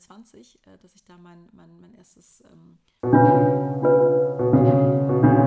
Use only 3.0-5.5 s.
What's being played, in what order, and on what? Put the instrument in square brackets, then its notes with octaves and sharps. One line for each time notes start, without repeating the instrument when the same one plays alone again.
[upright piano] B2
[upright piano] C#3 [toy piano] D4 F4 B4
[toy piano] D4 F4 B4
[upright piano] B2
[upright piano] C#3 [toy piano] D4 F#4 A4
[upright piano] B2
[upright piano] C#3 [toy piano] D4 F#4 A4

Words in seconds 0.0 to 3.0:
20, äh, dass ich da mein, mein, mein erstes ähm,